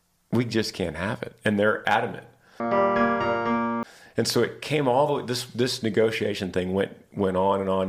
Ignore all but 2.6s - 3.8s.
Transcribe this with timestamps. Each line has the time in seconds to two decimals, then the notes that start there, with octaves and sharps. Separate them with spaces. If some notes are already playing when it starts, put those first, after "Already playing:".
Already playing: A#2
2.71 G3
2.96 A#3 G#5
3.21 A#2 A#5
3.46 A#3